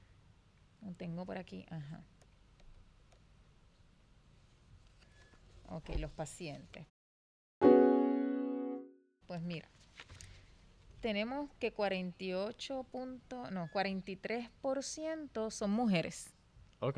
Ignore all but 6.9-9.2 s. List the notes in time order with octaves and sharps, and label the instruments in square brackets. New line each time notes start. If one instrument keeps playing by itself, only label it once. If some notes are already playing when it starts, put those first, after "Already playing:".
[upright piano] B3 C#4 F#4 G#4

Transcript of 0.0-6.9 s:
Lo tengo por aquí, ajá. Ok, los pacientes.